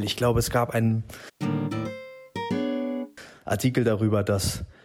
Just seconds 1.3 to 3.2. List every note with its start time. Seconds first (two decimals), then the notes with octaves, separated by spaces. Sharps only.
1.41 A2 D3 D#3 G3 A3 A#3
1.71 D#2 A2 E4 D5
1.85 C5
2.36 A#4
2.50 B3 D4 G#4 C#5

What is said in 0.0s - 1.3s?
Ich glaube, es gab einen